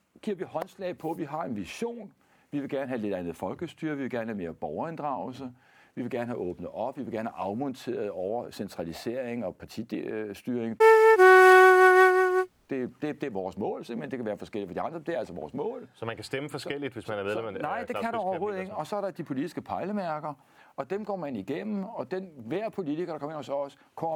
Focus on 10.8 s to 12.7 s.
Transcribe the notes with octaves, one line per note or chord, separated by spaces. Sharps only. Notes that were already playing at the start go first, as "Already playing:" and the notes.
Already playing: A4
F#4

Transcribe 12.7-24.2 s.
Det, det, det er vores mål, simpelthen. Det kan være forskelligt for de andre, det er altså vores mål. Så man kan stemme forskelligt, hvis man er medlem af nej, det kan du overhovedet ikke. Og så er der de politiske pejlemærker, og dem går man igennem, og den, hver politiker, der kommer ind hos os, kommer